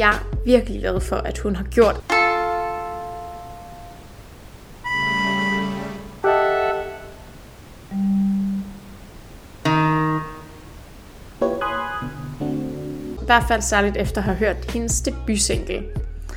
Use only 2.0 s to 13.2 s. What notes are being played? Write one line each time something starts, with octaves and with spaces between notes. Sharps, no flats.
F4 A4
C#3 G3 A3 B5
G4 A4 D#5 E5 F#5 A5
G3
D#3
A#3 E4 F4 G4 B4 C#5
G#5 B5 C6 D#6 F#6 G#6
B2 D3
D3 A3 C4 D4 F#4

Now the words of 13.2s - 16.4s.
I hvert fald særligt efter at have hørt hendes debutsingle.